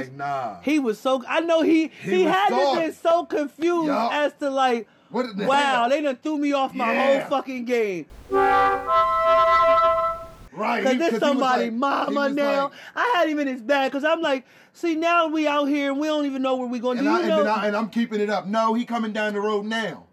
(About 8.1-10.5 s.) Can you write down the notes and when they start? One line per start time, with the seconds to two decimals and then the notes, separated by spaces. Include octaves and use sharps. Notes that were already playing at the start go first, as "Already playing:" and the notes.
8.30 C#4 G4 B4
8.87 E5 C6 E6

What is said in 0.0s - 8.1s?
like, nah. He was so. I know he he, He had to been so confused Yup. as to like, the wow, hell? they done threw me off my Yeah. whole fucking game.